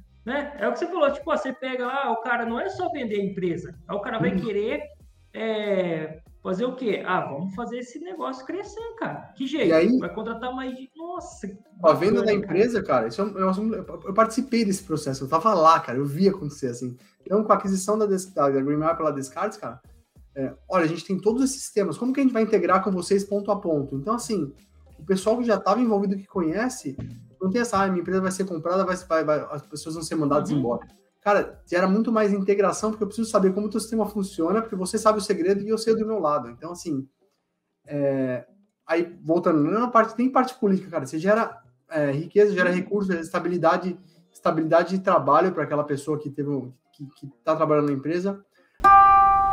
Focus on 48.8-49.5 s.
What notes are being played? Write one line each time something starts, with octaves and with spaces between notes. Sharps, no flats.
G4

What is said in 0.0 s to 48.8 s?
Né? É o que você falou, tipo, ó, você pega lá, o cara não é só vender a empresa, aí o cara vai uhum. querer é, Fazer o quê? Ah, vamos fazer esse negócio crescer, cara. Que jeito? E aí, Vai contratar mais de. Nossa. A venda da empresa, cara, isso é eu, eu, participei desse processo, eu tava lá, cara, eu vi acontecer assim. Então, com a aquisição da, da, da Greenmap pela Descartes, cara, é, olha, a gente tem todos esses sistemas, como que a gente vai integrar com vocês ponto a ponto? Então, assim, o pessoal que já estava envolvido, que conhece, não tem essa, ah, minha empresa vai ser comprada, vai, vai, vai as pessoas vão ser mandadas uhum. embora. Cara, gera muito mais integração, porque eu preciso saber como o teu sistema funciona, porque você sabe o segredo e eu sei do meu lado. Então, assim, é, aí voltando, não é parte, tem parte política, cara, você gera é, riqueza, gera recursos, estabilidade, estabilidade de trabalho para aquela pessoa que teve que, que tá trabalhando na empresa.